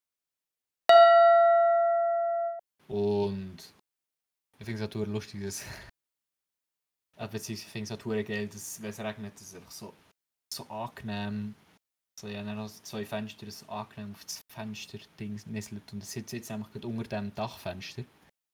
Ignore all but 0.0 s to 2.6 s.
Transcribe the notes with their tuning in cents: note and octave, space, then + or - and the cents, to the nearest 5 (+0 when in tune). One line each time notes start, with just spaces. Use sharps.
F5 -45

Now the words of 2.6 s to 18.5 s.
und ich finde es halt lustig, dass. äh, beziehungsweise ich finde es verdammt geil, dass, wenn es regnet, dass es einfach so, so angenehm. So, ja, dann also zwei Fenster, so angenehm auf das Fenster-Ding nisselt. Und es sitzt jetzt einfach gerade unter dem Dachfenster.